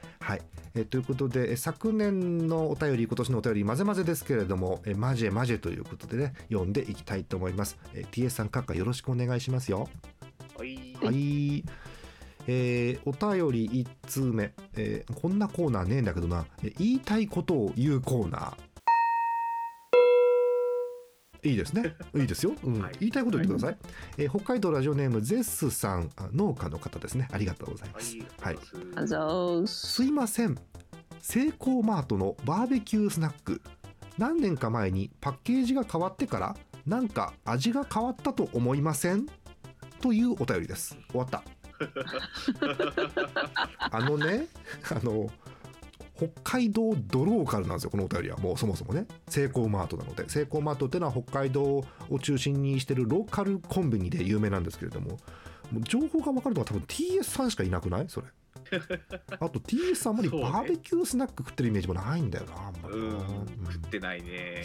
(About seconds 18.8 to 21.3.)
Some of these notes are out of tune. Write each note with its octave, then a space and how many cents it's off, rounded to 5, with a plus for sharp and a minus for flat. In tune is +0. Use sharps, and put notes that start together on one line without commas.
A#5 -10
B4 -15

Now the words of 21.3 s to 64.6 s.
いいですね。いいですよ。うんはい言いたいこと言ってください。えー北海道ラジオネームゼッスさん、あ農家の方ですね。ありがとうございます。はい。あざーすすいません。セイコーマートのバーベキュースナック。何年か前にパッケージが変わってから、なんか味が変わったと思いません？というお便りです。終わった。あのね、あの、北海道ドローカルなんですよ、このお便りは。もうそもそもね、セイコーマートなので。セイコーマートっていうのは北海道を中心にしてるローカルコンビニで有名なんですけれども、もう情報がわかるのは多分 TS さんしかいなくない？それ。あと TS さんあんまりバーベキュースナック食ってるイメージもないんだよな、あんまりな。うん、うん食ってないね。